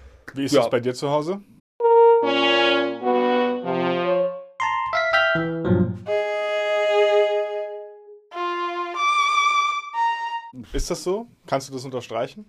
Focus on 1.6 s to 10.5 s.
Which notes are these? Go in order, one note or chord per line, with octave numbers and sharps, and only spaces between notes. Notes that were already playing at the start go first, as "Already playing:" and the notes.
A#4
A#2 C#4
G2 B3 F#4
C3 F3
C#5
A5 A#5 C6
E5 F5 B6
E5 G5 F6 G6 B6
E3
G2 A#2 F3 F#3
G#4 D#5
F4
D6
A#5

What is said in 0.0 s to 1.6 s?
Wie ist ja. das bei dir zu Hause?